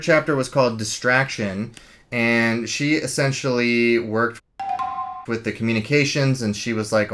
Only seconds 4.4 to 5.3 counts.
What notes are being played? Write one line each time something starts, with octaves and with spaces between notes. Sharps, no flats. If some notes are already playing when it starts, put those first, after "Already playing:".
G5
F#5
C6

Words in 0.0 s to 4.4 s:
chapter was called Distraction, and she essentially worked